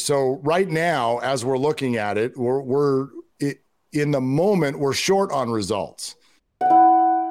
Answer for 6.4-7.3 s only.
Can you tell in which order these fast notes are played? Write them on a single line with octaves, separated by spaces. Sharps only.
F#5 G5 E4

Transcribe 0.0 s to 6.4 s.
So right now, as we're looking at it, we're, we're it, in the moment, we're short on results.